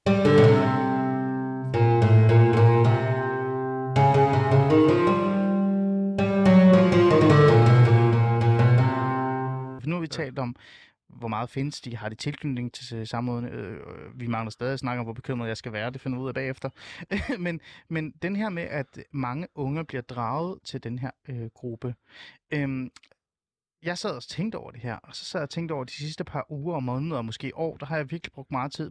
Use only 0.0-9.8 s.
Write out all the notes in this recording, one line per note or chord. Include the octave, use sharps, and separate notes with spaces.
G3
D3
B2
C3
A#2
A2
A#2
A2
A#2
C3
C#3
C#3
C3
C#3
D#3
F3
G3
G3
F#3
F3
F3
D#3
D#3
D3
A#2
B2
A#2
A#2
A#2
B2
C3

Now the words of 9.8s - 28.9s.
For nu har vi Ja. talt om, hvor meget findes de, har de tilknytning til samrådene. Øh, vi mangler stadig at snakke om, hvor bekymret jeg skal være. Det finder vi ud af bagefter. men, men den her med, at mange unge bliver draget til den her øh, gruppe. Øhm, jeg sad og tænkte over det her, og så sad jeg og tænkte over de sidste par uger og måneder, og måske år, der har jeg virkelig brugt meget tid